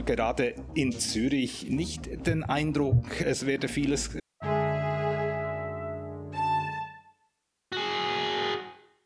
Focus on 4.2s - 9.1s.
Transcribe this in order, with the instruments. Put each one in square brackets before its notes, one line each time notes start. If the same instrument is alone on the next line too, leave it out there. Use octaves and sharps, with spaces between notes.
[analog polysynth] F#2 D3 G#3 [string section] G#4 [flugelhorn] E5
[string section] A5
[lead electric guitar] F#4 G#4